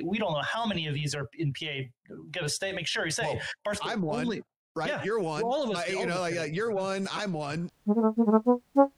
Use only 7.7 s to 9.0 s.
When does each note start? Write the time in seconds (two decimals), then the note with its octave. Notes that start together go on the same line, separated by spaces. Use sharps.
7.86 G#3
7.95 A#3
8.01 A3
8.16 A#3
8.25 G#3
8.31 A3
8.45 B3
8.75 C#4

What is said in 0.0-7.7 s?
We don't know how many of these are in PA. Get a state. Make sure you say well, Barstool. I'm one. Only, right? Yeah. You're one. All of us, like, you know, like, like, you're one, I'm one.